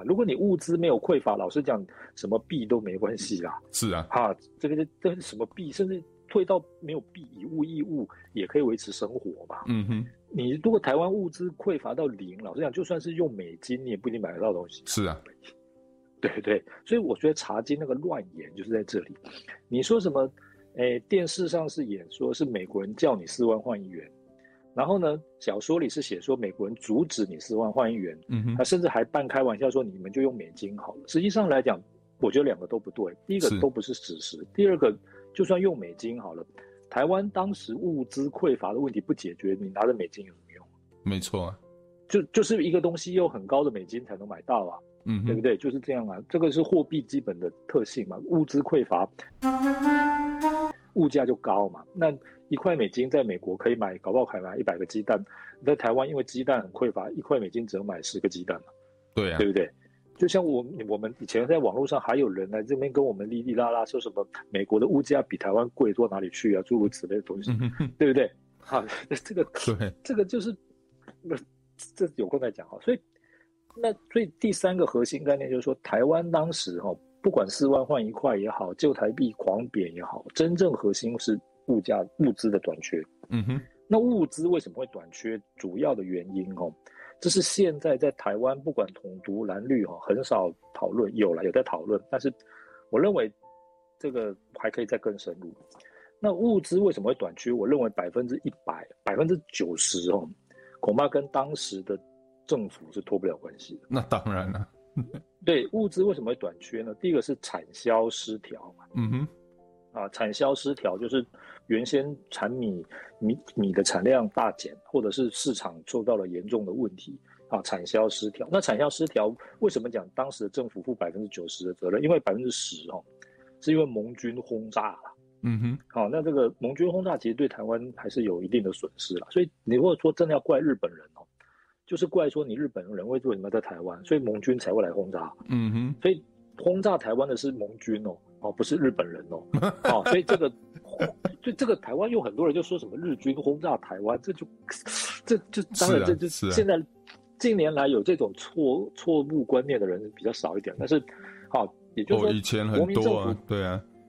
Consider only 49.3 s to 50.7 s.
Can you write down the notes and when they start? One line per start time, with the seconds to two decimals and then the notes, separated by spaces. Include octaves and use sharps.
49.42 C4
49.63 C#4
49.83 D4
50.42 D#4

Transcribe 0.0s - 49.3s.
如果你物资没有匮乏，老实讲，什么币都没关系啦。是啊，哈，这个这这是什么币？甚至退到没有币以物易物也可以维持生活嘛。嗯哼，你如果台湾物资匮乏到零，老实讲，就算是用美金，你也不一定买得到东西。是啊，对对，所以我觉得茶金那个乱言就是在这里。你说什么？诶，电视上是演说是美国人叫你四万换一元。然后呢，小说里是写说美国人阻止你四万换一元，嗯哼，他甚至还半开玩笑说你们就用美金好了。实际上来讲，我觉得两个都不对。第一个都不是事实，第二个就算用美金好了，台湾当时物资匮乏的问题不解决，你拿着美金有什么用？没错啊，就就是一个东西用很高的美金才能买到啊，嗯哼，对不对？就是这样啊，这个是货币基本的特性嘛，物资匮乏。